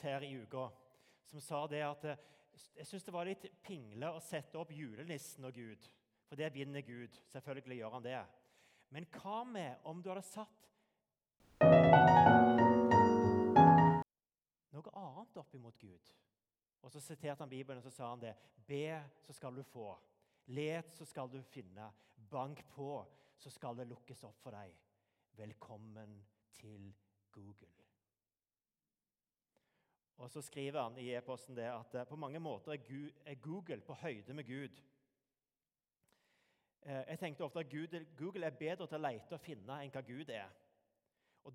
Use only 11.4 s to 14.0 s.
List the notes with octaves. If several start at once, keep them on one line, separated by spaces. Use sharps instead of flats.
F#2 C#3 E3 B3 D#5
E5
E5
F#2 C#3 E3 B3 F#5
A#5
G#5
A#2 F#3 B3 F#5
A#2 F#3 B3 A#5
G#2 F#3 A#3 A#5
G#2 F#3 A#3
E2 C#3 E3 G#5
G#5
A#5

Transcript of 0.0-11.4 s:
her i uka som sa det at eh, jeg syns det var litt pingle å sette opp julenissen og Gud. For det vinner Gud. Selvfølgelig gjør han det. Men hva med om du hadde satt